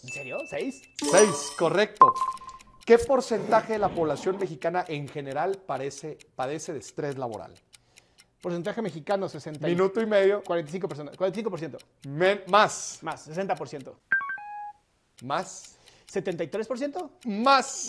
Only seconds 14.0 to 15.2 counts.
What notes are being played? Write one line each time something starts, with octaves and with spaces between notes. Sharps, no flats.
G6
C#6
G6
G#5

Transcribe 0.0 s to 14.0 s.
¿En serio? ¿Seis? 6, correcto. ¿Qué porcentaje de la población mexicana en general parece, padece de estrés laboral? Porcentaje mexicano, 60. y- Minuto y medio. 45 personas. 45%. Men- más. Más, 60%.